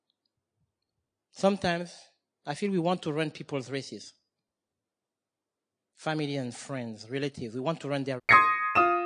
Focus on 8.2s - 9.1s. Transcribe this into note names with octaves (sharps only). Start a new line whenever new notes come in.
C6 D#6 G#6 A#6 C7 C#7
F4 D#6 E7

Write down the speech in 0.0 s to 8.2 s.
Sometimes I feel we want to run people's races. Family and friends, relatives, we want to run their